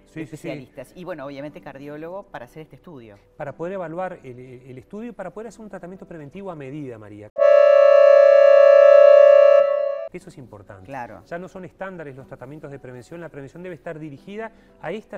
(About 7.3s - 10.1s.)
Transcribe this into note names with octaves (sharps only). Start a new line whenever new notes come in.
C#5 D5 E5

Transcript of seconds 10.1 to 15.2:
que eso es importante. Claro. Ya no son estándares los tratamientos de prevención, la prevención debe estar dirigida a esta